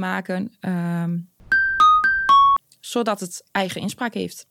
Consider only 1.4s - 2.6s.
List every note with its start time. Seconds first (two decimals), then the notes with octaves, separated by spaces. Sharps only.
1.52 G6
1.80 D#6
2.04 G6
2.29 C#6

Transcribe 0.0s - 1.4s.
maken. ehm,